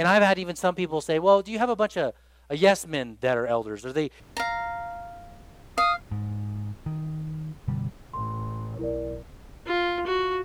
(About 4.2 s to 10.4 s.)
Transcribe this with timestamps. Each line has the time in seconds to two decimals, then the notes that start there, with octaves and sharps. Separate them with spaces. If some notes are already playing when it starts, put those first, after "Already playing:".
4.37 F5 A#5
5.78 F5 D#6
6.11 G#2
6.86 D#3
7.68 F#1 B2 D3 G3
8.14 A1 C6
8.79 B1 E4 A#4 D5
9.67 F4
10.07 F#4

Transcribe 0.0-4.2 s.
I've had even some people say, Well, do you have a bunch of a yes men that are elders? Or they,